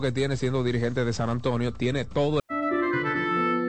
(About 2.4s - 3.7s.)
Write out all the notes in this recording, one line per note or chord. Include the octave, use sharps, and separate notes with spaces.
D4 E5
E5
F4 D5
C5
D3 B4
A4
F3 A4
B3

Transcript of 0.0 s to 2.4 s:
que tiene siendo dirigente de San Antonio tiene todo